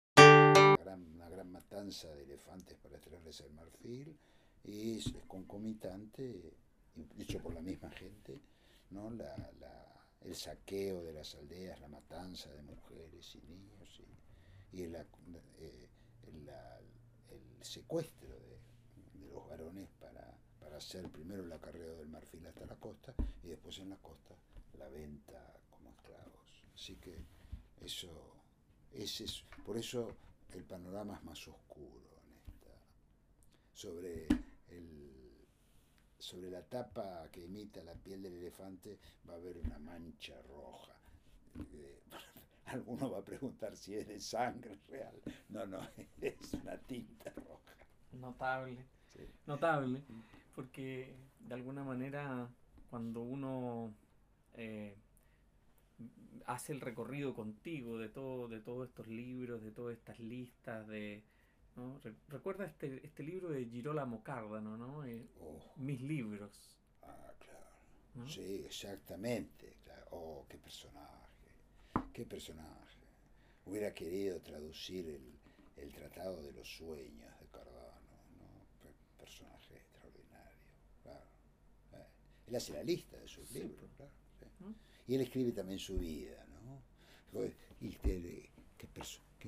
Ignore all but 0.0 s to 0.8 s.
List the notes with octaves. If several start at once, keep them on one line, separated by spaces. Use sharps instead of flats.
D3 G4
G3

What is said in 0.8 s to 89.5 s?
gran, una gran matanza de elefantes para extraerles el marfil, y es, concomitante, dicho por la misma gente, ¿no? la el saqueo de las aldeas, la matanza de mujeres y niños y, el, eh, el, secuestro de, los varones para, para, hacer primero el acarreo del marfil hasta la costa y después en la costa la venta como esclavos. Así que eso, ese es, por eso el panorama es más oscuro en esta, sobre el sobre la tapa que imita la piel del elefante va a haber una mancha roja. Eh, alguno va a preguntar si es de sangre real. No, no, es una tinta roja. Notable, notable, porque de alguna manera cuando uno eh, hace el recorrido contigo de todo, de todos estos libros, de todas estas listas de Recuerda este, este libro de Girolamo Cardano, ¿no? Eh, oh. Mis libros. Ah, claro. Sí, exactamente. Oh, qué personaje. Qué personaje. Hubiera querido traducir el, el Tratado de los Sueños de Cardano, ¿no? personaje extraordinario, claro. Eh, él hace la lista de sus libros, claro. Y él escribe también su vida, ¿no? Y qué, qué